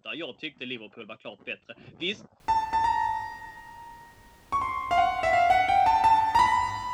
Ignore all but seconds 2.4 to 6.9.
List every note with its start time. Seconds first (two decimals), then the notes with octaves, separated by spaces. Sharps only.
2.48 A5
2.73 A5
2.84 A#5
4.52 C#6
4.61 C6
4.91 F5
4.98 F#5
5.23 E5
5.33 F5
5.50 F#5
5.68 G5
5.86 A5
6.04 A5
6.35 A#5
6.39 B5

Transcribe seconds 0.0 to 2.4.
Jag tyckte Liverpool var klart bättre. Visst,